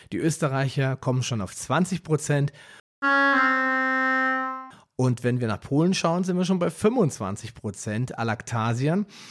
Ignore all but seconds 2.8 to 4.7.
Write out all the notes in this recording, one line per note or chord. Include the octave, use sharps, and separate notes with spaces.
C#4
C4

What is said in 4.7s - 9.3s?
und wenn wir nach Polen schauen, sind wir schon bei 25 Prozent Alaktasiern.